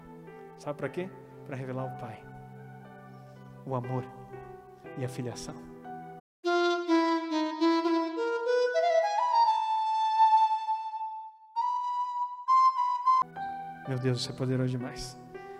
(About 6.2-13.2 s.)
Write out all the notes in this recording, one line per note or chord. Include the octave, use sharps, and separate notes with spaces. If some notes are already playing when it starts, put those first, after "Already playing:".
F4
E4
D#4
E4
F4
E4
A#4
B4
E5
F5
E5
G#5
B5
A#5
A5
A#5
B5
C6
B5
C6